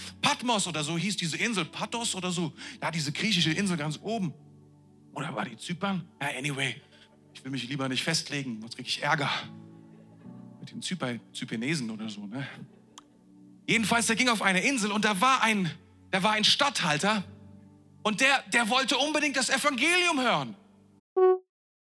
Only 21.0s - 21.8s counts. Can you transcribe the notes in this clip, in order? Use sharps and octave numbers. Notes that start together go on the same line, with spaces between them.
F#4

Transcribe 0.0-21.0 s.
Patmos oder so hieß diese Insel, Pathos oder so. Da diese griechische Insel ganz oben. Oder war die Zypern? Ja, anyway. Ich will mich lieber nicht festlegen, sonst kriege ich Ärger. Mit den Zyper, Zypernesen oder so. Ne? Jedenfalls, der ging auf eine Insel und da war ein, da war ein Statthalter und der, der wollte unbedingt das Evangelium hören.